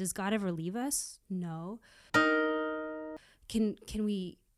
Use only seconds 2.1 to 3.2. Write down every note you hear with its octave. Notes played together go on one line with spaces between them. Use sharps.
D#4 A#4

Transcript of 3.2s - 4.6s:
Can can we